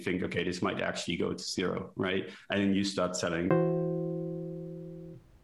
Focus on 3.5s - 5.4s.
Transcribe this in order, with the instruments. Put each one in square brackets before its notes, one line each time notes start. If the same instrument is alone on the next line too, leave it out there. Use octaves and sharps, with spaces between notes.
[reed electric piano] E3 E4 F#4 C5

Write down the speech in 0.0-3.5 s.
think, okay, this might actually go to zero, right? And then you start selling.